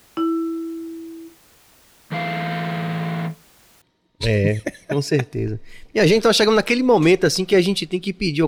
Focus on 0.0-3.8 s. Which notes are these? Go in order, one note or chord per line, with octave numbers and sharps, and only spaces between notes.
E4
E3 A3 F5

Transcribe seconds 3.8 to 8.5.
É, com certeza. E a gente tá chegando naquele momento assim que a gente tem que pedir ao